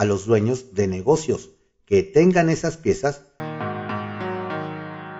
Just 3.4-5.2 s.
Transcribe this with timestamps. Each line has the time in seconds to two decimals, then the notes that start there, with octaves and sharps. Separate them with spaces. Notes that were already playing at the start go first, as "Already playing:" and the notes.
Already playing: A#2 D#3
3.60 G#2 F#4
3.89 G#2
4.20 F#3
4.50 D#3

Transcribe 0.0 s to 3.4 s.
los dueños de negocios que tengan esas piezas